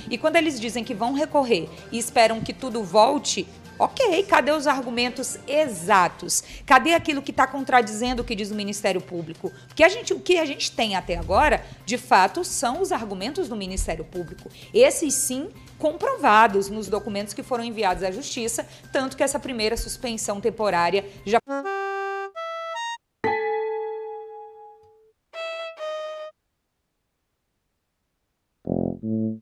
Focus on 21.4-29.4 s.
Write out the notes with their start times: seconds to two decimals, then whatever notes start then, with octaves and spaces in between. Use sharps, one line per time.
21.49 C#4
21.64 G4
22.36 E5
22.75 A#5
23.24 A4 G#5 B6
25.34 E5
25.78 D#5
28.66 F1
29.03 A2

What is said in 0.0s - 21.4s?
E quando eles dizem que vão recorrer e esperam que tudo volte, Ok, cadê os argumentos exatos? Cadê aquilo que está contradizendo o que diz o Ministério Público? Porque a gente, o que a gente tem até agora, de fato, são os argumentos do Ministério Público. Esses sim comprovados nos documentos que foram enviados à Justiça, tanto que essa primeira suspensão temporária já